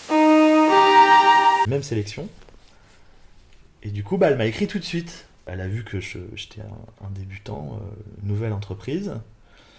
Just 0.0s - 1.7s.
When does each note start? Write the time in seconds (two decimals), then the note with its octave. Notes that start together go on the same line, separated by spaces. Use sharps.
0.10 D#4
0.70 G4 A#5